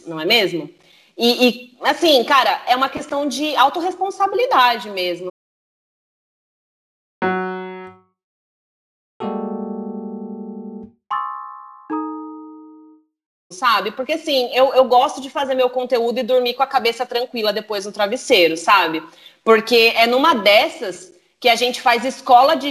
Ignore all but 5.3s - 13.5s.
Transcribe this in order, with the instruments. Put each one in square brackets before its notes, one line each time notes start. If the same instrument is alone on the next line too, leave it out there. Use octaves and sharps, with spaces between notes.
[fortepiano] F#3
[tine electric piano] G3 G#3 A#3 F#4 G4 A4
[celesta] G#5 C6 C#6 D#6 E6 A6
D#4 A4 A#5 D#6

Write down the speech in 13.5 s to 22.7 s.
sabe? Porque assim, eu, eu gosto de fazer meu conteúdo e dormir com a cabeça tranquila depois no travesseiro, sabe? Porque é numa dessas que a gente faz escola de